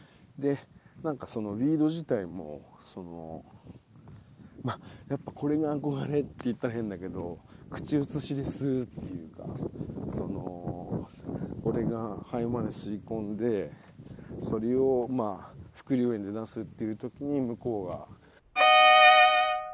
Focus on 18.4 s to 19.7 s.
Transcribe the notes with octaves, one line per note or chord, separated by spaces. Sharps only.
D#5 F#5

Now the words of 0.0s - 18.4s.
でなんかそのリード自体もそのまあやっぱこれが憧れって言ったら変だけど口移しですっていうかその俺が肺まで吸い込んでそれをまあ副流煙で出すっていう時に向こうが